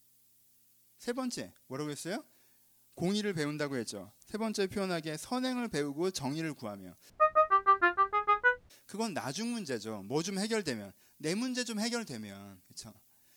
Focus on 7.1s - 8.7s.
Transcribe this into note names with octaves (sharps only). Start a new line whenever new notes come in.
D#5
D#5
G4
G4
F4
G4
G#4
G#4
B4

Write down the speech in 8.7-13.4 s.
그건 나중 문제죠. 뭐 좀 해결되면 내 문제 좀 해결되면 그렇죠.